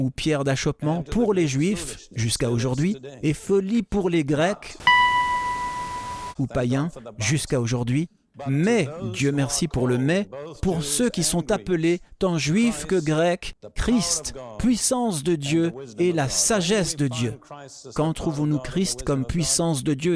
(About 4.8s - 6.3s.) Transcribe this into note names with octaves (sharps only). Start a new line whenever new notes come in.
B5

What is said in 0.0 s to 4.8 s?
ou pierre d'achoppement pour les Juifs jusqu'à aujourd'hui et folie pour les Grecs